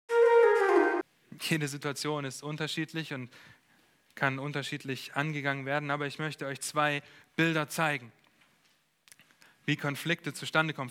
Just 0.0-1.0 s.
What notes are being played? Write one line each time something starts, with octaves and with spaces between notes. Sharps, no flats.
A#4
C5
A#4
G#4
G#4
G4
F4
D#4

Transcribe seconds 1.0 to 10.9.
jede Situation ist unterschiedlich und kann unterschiedlich angegangen werden. Aber ich möchte euch zwei Bilder zeigen, wie Konflikte zustande kommen.